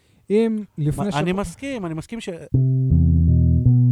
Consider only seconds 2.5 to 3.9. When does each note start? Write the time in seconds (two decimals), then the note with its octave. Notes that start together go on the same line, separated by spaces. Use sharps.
2.54 C3
2.90 E2
3.28 B2
3.66 B2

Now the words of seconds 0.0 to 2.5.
אם לפני מה, אני מסכים, אני מסכים ש...